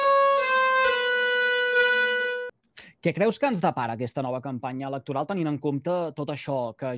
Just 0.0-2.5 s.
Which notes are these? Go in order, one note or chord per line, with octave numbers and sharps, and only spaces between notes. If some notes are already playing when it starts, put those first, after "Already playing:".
Already playing: C#5
C5
B4
B4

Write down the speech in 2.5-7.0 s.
Què creus que ens depara aquesta nova campanya electoral tenint en compte tot això, que